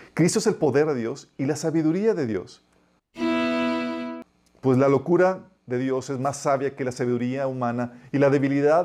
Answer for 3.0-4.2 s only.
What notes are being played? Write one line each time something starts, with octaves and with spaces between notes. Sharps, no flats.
B3 E4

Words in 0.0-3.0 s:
Cristo es el poder de Dios y la sabiduría de Dios.